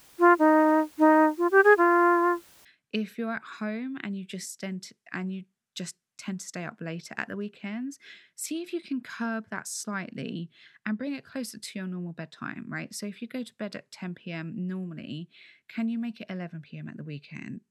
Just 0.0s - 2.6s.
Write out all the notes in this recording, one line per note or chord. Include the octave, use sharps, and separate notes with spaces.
F4
D#4
D#4
F4
G4
G#4
F4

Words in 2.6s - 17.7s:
If you're at home and you just tend and you just tend to stay up later at the weekends, see if you can curb that slightly and bring it closer to your normal bedtime, right? So if you go to bed at 10 p.m. normally, can you make it 11 p.m. at the weekend?